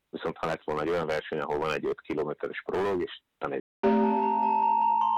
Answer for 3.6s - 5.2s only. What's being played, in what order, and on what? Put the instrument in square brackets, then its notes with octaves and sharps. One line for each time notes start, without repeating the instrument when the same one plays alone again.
[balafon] A3 C4 G4 D5 [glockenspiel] A#5
[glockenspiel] A5
A#5
A5
A#5
A#5
C6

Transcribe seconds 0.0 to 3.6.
Viszont ha lett volna egy olyan verseny, ahol van egy 5 kilométeres prolog, és egy